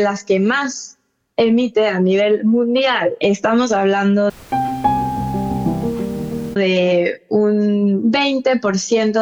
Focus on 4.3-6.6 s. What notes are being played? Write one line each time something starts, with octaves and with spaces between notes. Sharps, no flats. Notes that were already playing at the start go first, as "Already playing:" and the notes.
C3 G5
C3
C2 G#5
C3
C2
G3
C2
E3
A#3
G3
D#3
A#3